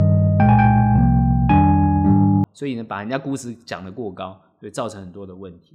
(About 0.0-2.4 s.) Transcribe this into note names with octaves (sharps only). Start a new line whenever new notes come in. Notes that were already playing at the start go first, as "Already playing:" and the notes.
Already playing: G2 D#3 G3 D#5
C2 A#2 G#3 G5
G#5
G5
C2 C3 F3 A#3
F2 D#3 G3 D4 G#5
G#2 D#3 G3 D4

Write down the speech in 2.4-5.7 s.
所以呢，把人家估值讲得过高，会造成很多的问题。